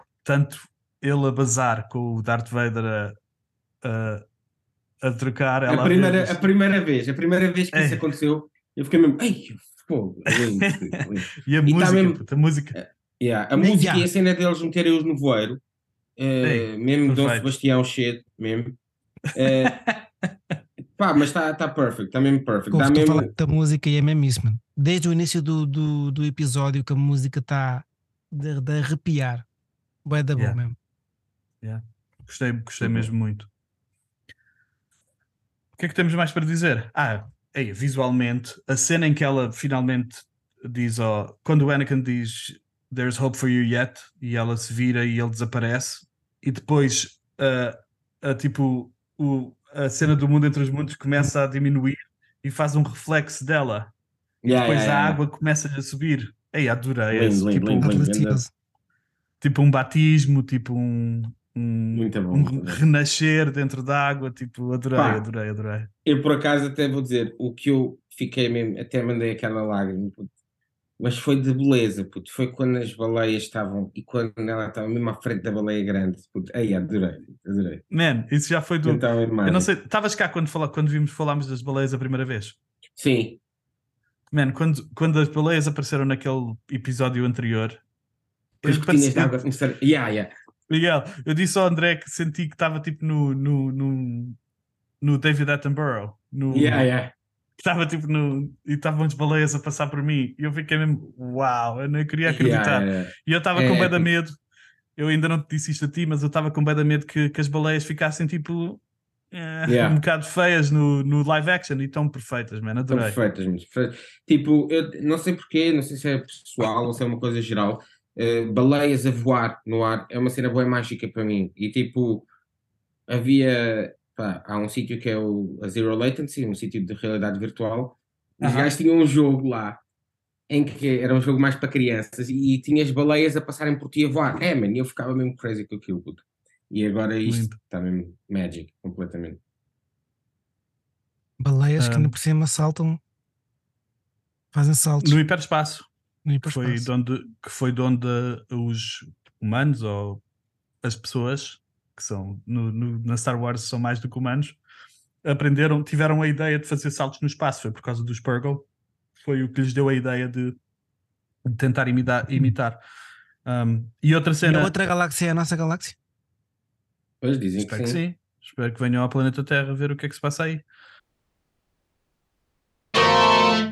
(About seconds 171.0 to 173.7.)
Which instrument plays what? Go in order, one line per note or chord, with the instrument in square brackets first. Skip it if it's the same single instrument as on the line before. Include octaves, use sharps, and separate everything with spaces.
[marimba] G2 D#3 [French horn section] B2 F3 [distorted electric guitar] A3 [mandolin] A#4 C5 C#5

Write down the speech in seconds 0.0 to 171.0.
tanto ele a bazar com o Darth Vader a, a, a trocar. a, primeira, a, a primeira vez, a primeira vez que é. isso aconteceu, Eu fiquei mesmo, ai, fogo. lindo, lindo. E a E tá música, mesmo- puta, a música. Yeah, a Nem música já. e a cena deles meterem os no voeiro, Ei, mesmo Dom. Sebastião cedo, mesmo. Eh, pá, mas está tá perfect, está mesmo perfect. Pô, estou a mesmo, falar da música e é mesmo isso, mano. Desde o início do, do, do episódio que a música está de, de arrepiar. Vai da boa Yeah. mesmo. Gostei, gostei Uhum. mesmo muito. O que é que temos mais para dizer? Ah, ei, visualmente, a cena em que ela finalmente diz, ó, quando o Anakin diz There's hope for you yet, e ela se vira e ele desaparece, e depois a, tipo o, a cena do mundo entre os mundos começa a diminuir e faz um reflexo dela. Yeah, depois yeah, a yeah. água começa a subir. Ei, adorei Lindo, lindo, tipo, lindo. Delicioso. tipo um batismo, tipo um, um, Muito bom, um renascer dentro da água, tipo, adorei, Pá. adorei, adorei. Eu por acaso até vou dizer, o que eu fiquei mesmo, até mandei aquela lágrima, puto. mas foi de beleza, puto. foi quando as baleias estavam, e quando ela estava mesmo à frente da baleia grande, puto. Ei, adorei, adorei. Man, isso já foi do. Então, é Eu não sei, estavas cá quando, fala, quando vimos falámos das baleias a primeira vez? Sim, Man, quando, quando as baleias apareceram naquele episódio anterior, as gotinhas de parecia- água começaram. Yeah, yeah. Miguel, eu disse ao André que senti que estava tipo no, no, no, no David Attenborough. No, Yeah, yeah. Estava tipo no. E estavam as baleias a passar por mim. E eu fiquei mesmo, uau, eu não queria Yeah, acreditar. yeah. E eu estava É, com é bué da tipo- medo. Eu ainda não te disse isto a ti, mas eu estava com bué da medo que, que as baleias ficassem tipo. eh, Yeah. Um bocado feias no, no live action e tão perfeitas, man. Estão Adorei. perfeitas, muito perfeitas. Tipo, eu não sei porquê, não sei se é pessoal ou se é uma coisa geral. Eh, baleias a voar no ar é uma cena boa mágica para mim. E tipo, havia. pá, há um sítio que é o a Zero Latency, um sítio de realidade virtual. Os gajos tinham um jogo lá em que era um jogo mais para crianças e, e tinhas baleias a passarem por ti a voar. É, man, e eu ficava mesmo crazy com aquilo. puto. E agora isto está mesmo magic, completamente. Baleias que ainda por cima saltam, fazem saltos No hiperespaço, que foi, de onde, que foi de onde os humanos ou as pessoas que são no, no- na Star Wars são mais do que humanos aprenderam, tiveram a ideia de fazer saltos no espaço. Foi por causa dos Purgle. Foi o que lhes deu a ideia de, de tentar imitar. imitar. Um, e outra E cena. a outra galáxia é a nossa galáxia? Pois dizem Espero que que sim. sim. Espero que venham ao planeta Terra ver o que é que se passa aí.